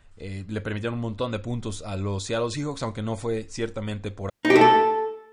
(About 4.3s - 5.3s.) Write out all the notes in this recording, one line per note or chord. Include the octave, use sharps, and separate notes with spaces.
D#4
G4
A3
A4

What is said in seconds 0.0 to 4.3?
Le permitieron un montón de puntos a los Seattle Seahawks, aunque no fue ciertamente por